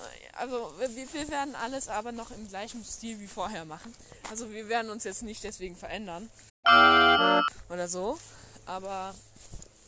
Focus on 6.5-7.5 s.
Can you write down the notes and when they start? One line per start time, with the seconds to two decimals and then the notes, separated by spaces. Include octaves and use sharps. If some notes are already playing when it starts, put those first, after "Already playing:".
6.66 E2 F5 G5 D6 E6 F6
7.18 F#3 A#3 D4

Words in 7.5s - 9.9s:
oder so. Aber,